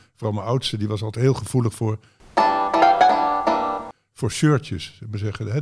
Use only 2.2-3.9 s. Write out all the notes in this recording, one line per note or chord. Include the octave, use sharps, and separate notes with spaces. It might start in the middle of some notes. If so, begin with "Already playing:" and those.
E3 G3 D4 A5
E3 G3 A5
F5 G5
F#5 G#5
E3 G3 A#3 D4
E3 G3 A#3 D4